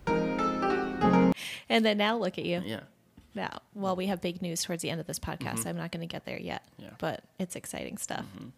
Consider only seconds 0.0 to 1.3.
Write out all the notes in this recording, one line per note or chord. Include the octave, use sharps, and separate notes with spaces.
F3 G#3 C4 D#4 A#4
A4
G4
F#4
C#3 F#3 A3 C4 D#4 G#4
A#4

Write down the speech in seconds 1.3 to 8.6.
And then now look at you. Yeah now. Well, we have big news towards the end of this podcast. Mm-hmm. I'm not going to get there yet, yeah. but it's exciting stuff. Mm-hmm.